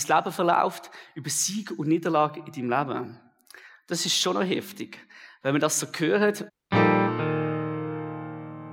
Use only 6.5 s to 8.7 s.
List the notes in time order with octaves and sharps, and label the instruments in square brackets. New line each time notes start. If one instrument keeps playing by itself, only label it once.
[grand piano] A#2 F3 A#3 D#4 A4 [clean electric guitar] G3
[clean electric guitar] D#3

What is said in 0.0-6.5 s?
dein Leben verläuft, über Sieg und Niederlage in deinem Leben. Das ist schon noch heftig. Wenn man das so hört,